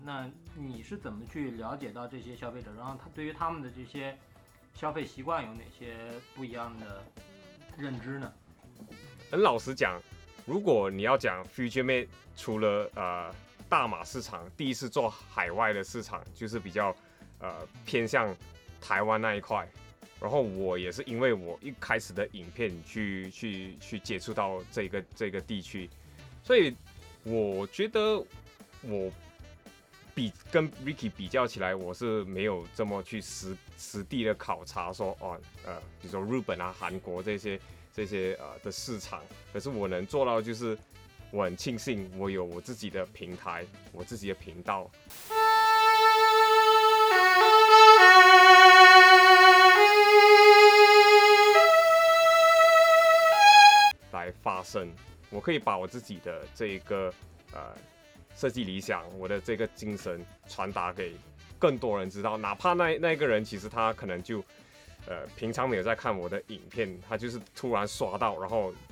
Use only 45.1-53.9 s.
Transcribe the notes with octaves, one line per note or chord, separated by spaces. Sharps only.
A4
F#4
A4
A4
F#4
G#4
E5
G#5